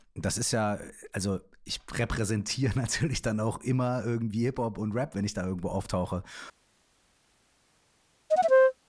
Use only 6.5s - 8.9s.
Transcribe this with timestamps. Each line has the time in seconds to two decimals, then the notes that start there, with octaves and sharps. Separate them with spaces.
8.31 D#5
8.37 F#5
8.43 E5
8.50 C5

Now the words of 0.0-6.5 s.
das ist ja, also ich repräsentiere natürlich dann auch immer irgendwie Hip-Hop und Rap, wenn ich da irgendwo auftauche.